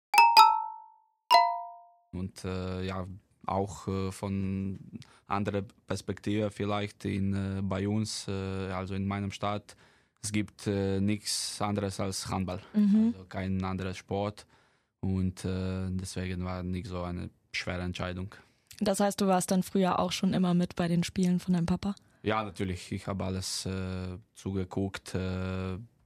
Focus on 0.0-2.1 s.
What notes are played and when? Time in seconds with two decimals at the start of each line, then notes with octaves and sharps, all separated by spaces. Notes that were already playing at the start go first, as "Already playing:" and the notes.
0.14 G#5 A#5
0.37 A5 A#5 E6
1.31 F5 A#5 B5